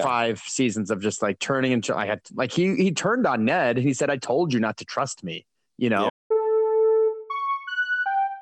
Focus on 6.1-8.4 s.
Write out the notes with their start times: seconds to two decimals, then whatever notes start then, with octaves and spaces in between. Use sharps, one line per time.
6.30 A4
7.30 C#6
7.67 F#6
8.06 G5